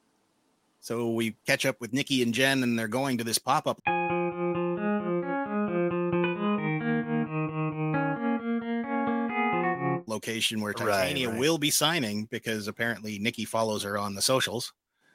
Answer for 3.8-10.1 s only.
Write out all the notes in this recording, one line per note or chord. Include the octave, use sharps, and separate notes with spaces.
F3 G#5
F3
F3
F3
G#3
F3
C#4
G#3
F3
F3
F3
B4
G#3
D#3 A#4
A#3
D#3
D#3
D#3
D#3
C#4
A#3
A#3
A#3
C#4
A#3
B3 G#4
F3
F#4
C#3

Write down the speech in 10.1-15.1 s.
location where Titania right. will be signing because apparently Nikki follows her on the socials.